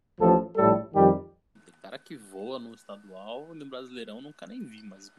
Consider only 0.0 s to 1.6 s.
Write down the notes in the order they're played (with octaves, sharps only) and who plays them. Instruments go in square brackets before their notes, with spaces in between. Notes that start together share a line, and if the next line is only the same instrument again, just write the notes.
[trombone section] A1 A2 F3 A4
A#1 A2 G3 A4
F2 D#3 G3 G4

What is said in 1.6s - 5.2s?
Tem cara que voa no estadual e no Brasileirão nunca nem vi, mas.